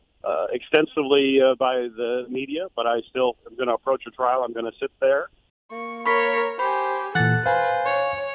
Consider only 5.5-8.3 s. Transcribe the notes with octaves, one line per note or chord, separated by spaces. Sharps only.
A#3 C#6
A#4 C#5 B5 C#6 B6
G4 C5 G#5 B5
A#2 E3 A4 F#5 F#6 A6
B4 C5 F5 G#5
C#5